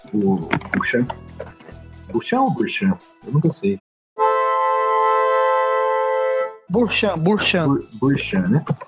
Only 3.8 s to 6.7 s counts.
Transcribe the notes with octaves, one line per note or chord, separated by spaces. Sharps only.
A4 C5 E5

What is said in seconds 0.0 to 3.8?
o Burchan. Burchan ou Burchan? Eu nunca sei.